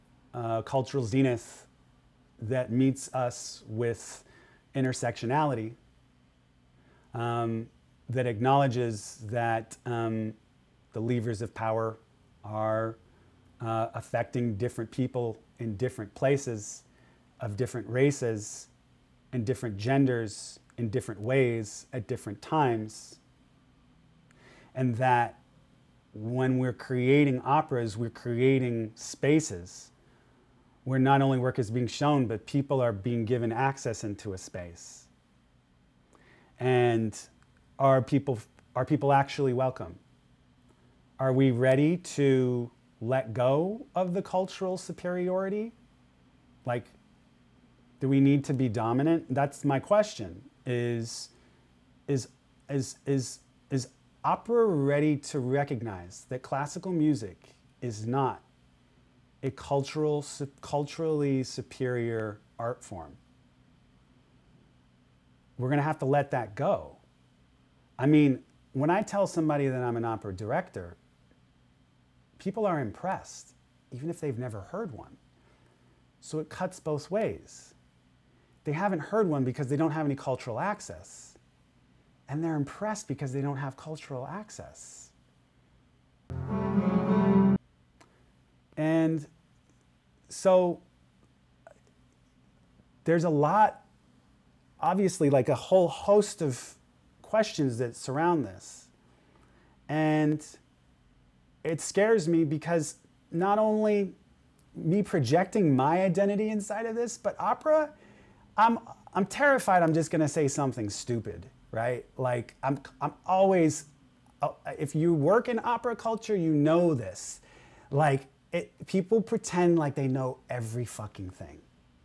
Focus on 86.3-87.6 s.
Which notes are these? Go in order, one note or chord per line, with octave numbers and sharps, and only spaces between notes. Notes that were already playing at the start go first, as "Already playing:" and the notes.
Already playing: F2 C3
G3 A3
F#3 G#3
G3 A3